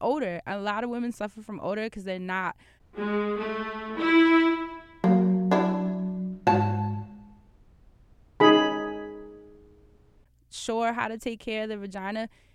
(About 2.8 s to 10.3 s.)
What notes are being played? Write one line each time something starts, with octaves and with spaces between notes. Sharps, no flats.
G#3
A3
E4
F#3 A#3
D4 E4
G#2 F#4 A5
D#4 G#4 B5